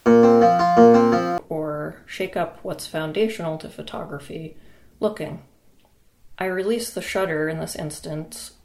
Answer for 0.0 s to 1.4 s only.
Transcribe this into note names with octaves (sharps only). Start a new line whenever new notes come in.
A#2
C4
F3
F4
A#2
C4
F3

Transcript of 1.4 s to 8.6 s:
or shake up what's foundational to photography looking. I release the shutter in this instance